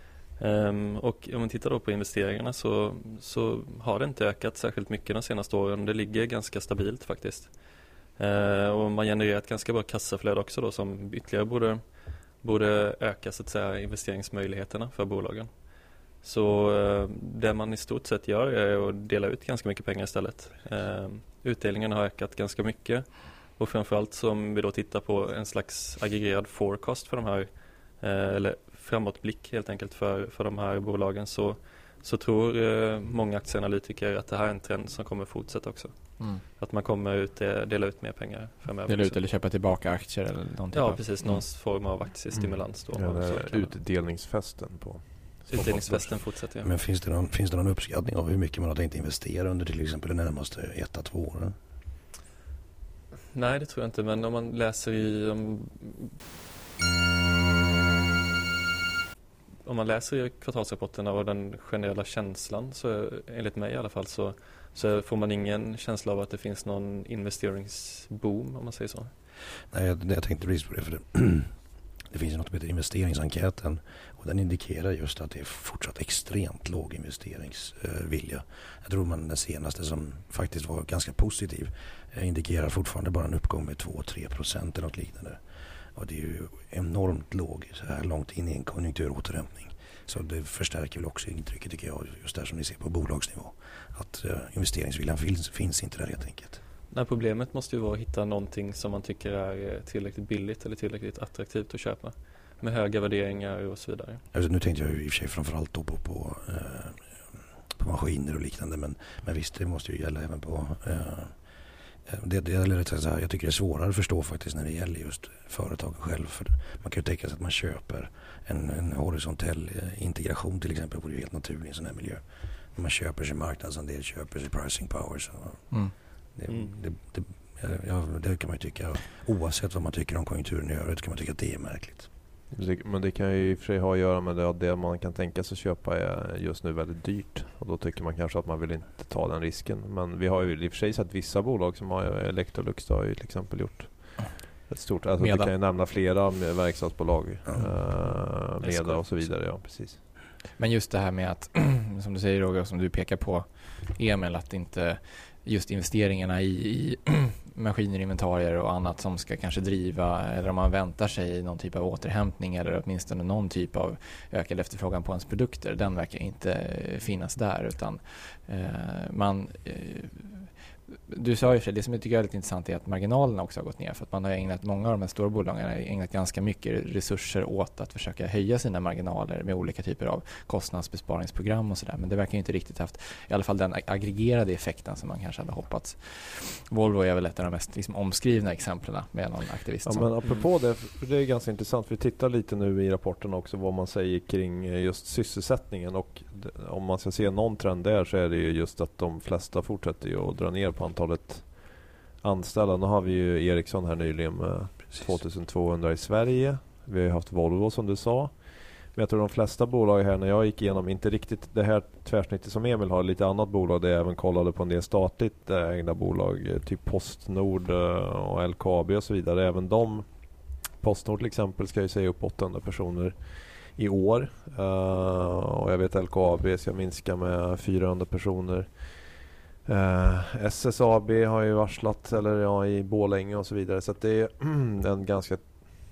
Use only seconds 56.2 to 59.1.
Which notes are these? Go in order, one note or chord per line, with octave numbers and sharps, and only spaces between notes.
F2 F6 C#7